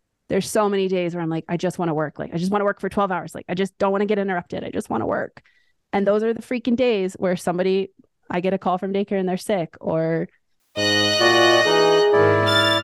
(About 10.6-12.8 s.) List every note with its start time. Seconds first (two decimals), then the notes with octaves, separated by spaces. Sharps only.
10.77 G#2 D#5 F#6 A#6
11.20 A#2 F4 F#4 D5
11.66 E3 D#4 G#4
12.13 G#2 D#3 E4 D5
12.46 F6 A6